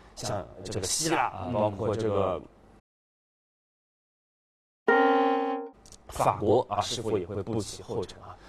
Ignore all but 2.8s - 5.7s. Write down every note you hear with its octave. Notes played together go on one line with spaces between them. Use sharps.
C4 C#4 A#4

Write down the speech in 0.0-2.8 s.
像这个希腊啊，包括这个。